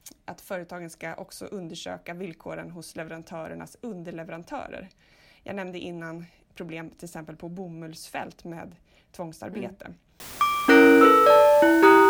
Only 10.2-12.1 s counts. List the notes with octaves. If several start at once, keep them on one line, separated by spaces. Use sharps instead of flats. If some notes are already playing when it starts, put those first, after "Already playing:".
D6
C#4 E4 A#4 F#6 A#6 D7
A4 B4 E6
D5 A5
E4
G4 A#5 D#6 F#6